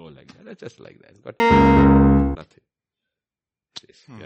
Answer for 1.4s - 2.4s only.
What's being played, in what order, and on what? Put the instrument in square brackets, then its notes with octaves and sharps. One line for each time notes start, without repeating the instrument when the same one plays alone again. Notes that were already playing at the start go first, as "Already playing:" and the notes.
Already playing: [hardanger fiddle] A#3
[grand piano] C#2
C#2